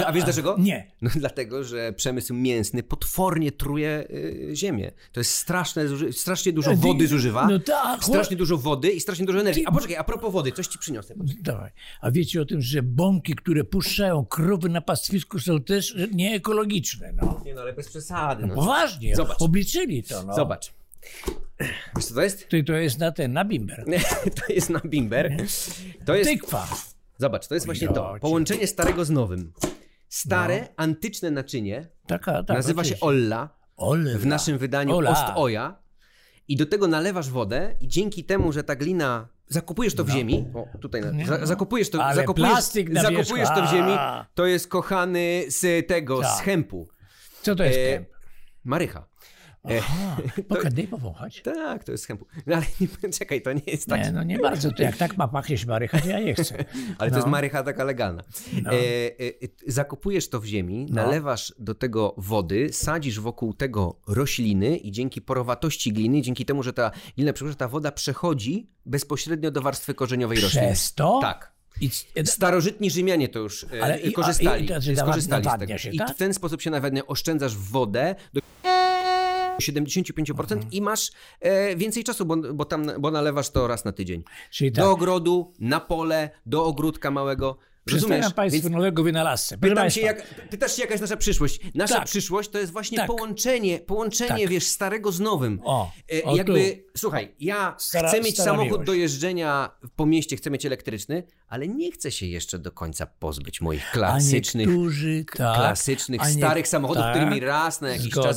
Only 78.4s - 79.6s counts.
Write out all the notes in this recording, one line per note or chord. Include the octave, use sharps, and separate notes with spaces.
F#4
F#4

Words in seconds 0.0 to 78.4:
że, a wiesz dlaczego? Nie. No dlatego, że przemysł mięsny potwornie truje y, ziemię. To jest straszne, strasznie dużo No wody zużywa, no tak, strasznie dużo wody i strasznie dużo energii. A poczekaj, a propos wody, coś ci przyniosę. Dawaj. A wiecie o tym, że bąki, które puszczają krowy na pastwisku są też nieekologiczne, no. Nie no, ale bez przesady. No. Poważnie, Zobacz. obliczyli to, no. Zobacz. Wiesz co to jest? To, to jest na ten, na bimber. to jest na bimber. To jest, Tykwa. zobacz, to jest właśnie to. Połączenie starego z nowym. Stare, antyczne naczynie Taka, tak, nazywa się. Olla. Olla. w naszym wydaniu Ola. Ost-Oja i do tego nalewasz wodę i dzięki temu, że ta glina zakupujesz to w ziemi, o tutaj, na, za, zakupujesz to, No. Ale zakupujesz, plastik na zakupujesz to w ziemi, to jest kochany z tego, z Tak. chępu, Co to jest E, marycha. Aha, pokaż, daj powąchać. Tak, to jest z chępu. No ale nie, czekaj, to nie jest tak, Nie, no nie bardzo. To jak tak ma pachnieć marycha, to ja nie chcę. ale to jest No. marycha taka legalna. E, e, e, zakupujesz to w ziemi, No. nalewasz do tego wody, sadzisz wokół tego rośliny i dzięki porowatości gliny, dzięki temu, że ta glina, że ta woda przechodzi bezpośrednio do warstwy korzeniowej rośliny. Przez to? Tak. I, Starożytni Rzymianie to już Ale Ale i- korzystali. i że skorzystali z tego. się, I tak? w ten sposób się nawadnia, oszczędzasz wodę do